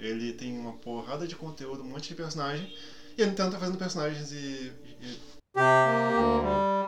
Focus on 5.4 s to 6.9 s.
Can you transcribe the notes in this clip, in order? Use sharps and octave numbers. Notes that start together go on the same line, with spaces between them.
C3 G4
A#3
D2
G3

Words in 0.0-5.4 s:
Ele tem uma porrada de conteúdo, um monte de personagem, e a Nintendo tá fazendo personagens e, e,